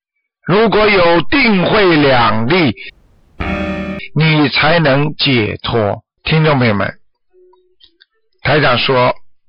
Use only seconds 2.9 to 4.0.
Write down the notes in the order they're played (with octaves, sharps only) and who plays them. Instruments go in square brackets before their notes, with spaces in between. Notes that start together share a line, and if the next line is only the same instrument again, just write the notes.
[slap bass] D#2 [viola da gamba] F#3 G3 D#4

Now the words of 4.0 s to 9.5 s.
你才能解脱。听众朋友们，台长说，